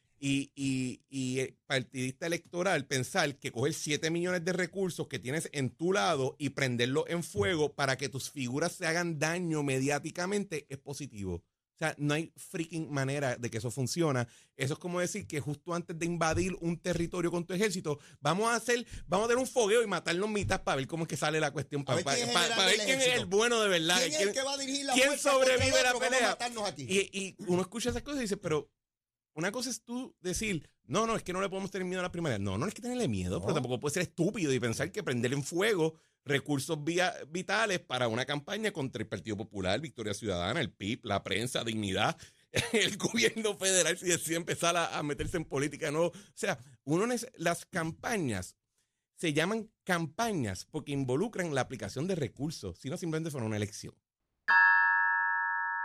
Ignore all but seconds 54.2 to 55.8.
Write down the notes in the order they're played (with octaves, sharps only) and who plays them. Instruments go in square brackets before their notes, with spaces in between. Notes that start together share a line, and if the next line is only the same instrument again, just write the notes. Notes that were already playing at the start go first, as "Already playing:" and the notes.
[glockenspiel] A#5 C#6 E6 F#6 G#6 A6